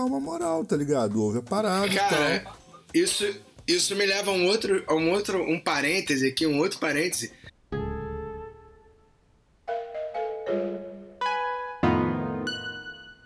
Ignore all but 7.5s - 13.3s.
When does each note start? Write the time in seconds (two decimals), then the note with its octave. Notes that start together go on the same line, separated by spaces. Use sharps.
7.72 D1 C#2 G#4 A4
9.68 A#4 E5 F5 G5
9.94 D#5
10.14 A4 B4 F5 G#5
10.46 G3 G#3 F4 G#4 B4 C#5
11.21 B4 G#5
11.83 F2 A2 D#3 B3 D#4 F4
12.47 F#6